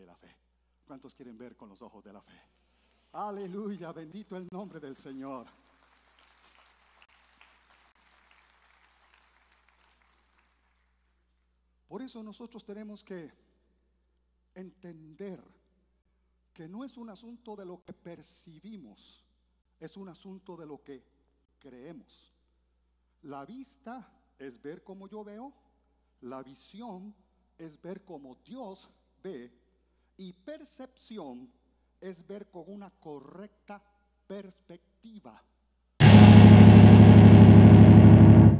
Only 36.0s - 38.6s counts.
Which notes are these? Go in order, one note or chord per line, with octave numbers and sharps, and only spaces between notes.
D2 G#2